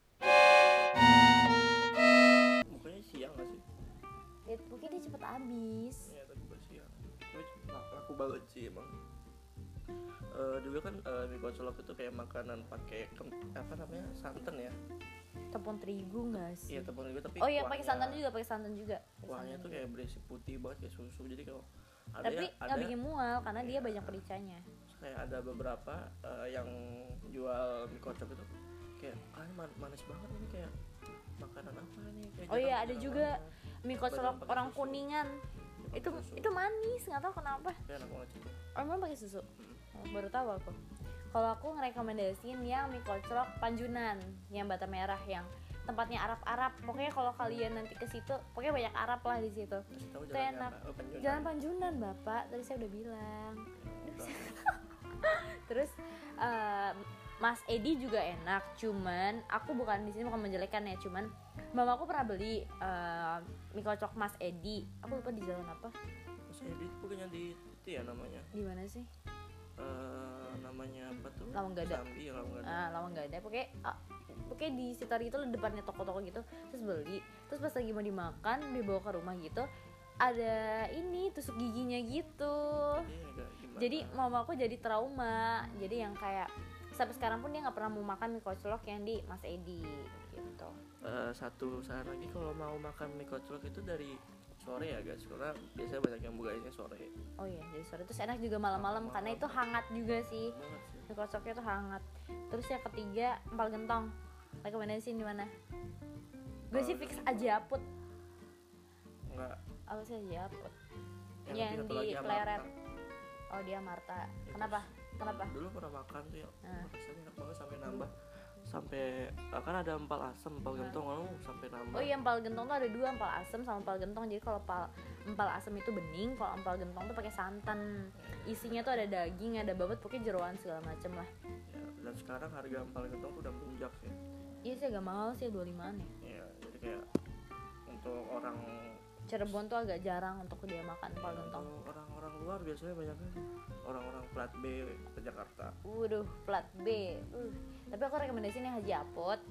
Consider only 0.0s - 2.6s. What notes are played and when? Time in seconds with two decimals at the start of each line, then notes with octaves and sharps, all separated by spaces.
0.22 F#4 C5 D5 G#5
0.95 E2 A#2 F#5 A#5
1.47 A#4
1.96 B3 D#5 E5